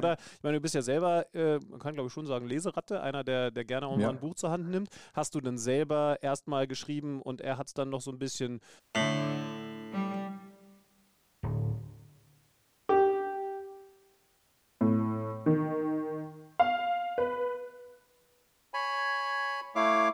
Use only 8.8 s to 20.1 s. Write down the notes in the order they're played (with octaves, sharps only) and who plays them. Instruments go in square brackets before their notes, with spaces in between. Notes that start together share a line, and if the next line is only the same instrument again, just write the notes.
[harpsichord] A2 [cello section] D3
[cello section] G3
[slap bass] D1
[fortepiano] G4
[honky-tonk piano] A2
D#3
F5
B4
[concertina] C#5 G#5 B5
A3 E4 C#5 F5 D6